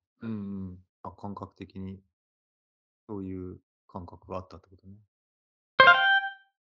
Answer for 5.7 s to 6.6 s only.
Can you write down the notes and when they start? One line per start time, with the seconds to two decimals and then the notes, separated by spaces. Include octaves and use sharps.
5.80 C5
5.87 F5
5.94 G5